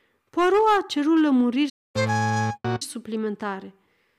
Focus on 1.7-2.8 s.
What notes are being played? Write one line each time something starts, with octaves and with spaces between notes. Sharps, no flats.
A2 C5
G#5
A#2 F#4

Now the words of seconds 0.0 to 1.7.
Poirot a cerut lămuriri